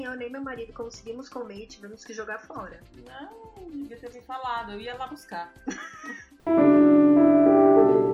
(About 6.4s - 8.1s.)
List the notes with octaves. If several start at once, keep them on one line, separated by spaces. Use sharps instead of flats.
E4
C#3 F#3 D4
E4
G4
B2 G3 A4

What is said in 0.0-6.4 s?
eu nem meu marido conseguimos comer e tivemos que jogar fora. Não, devia ter me falado. Eu ia lá buscar.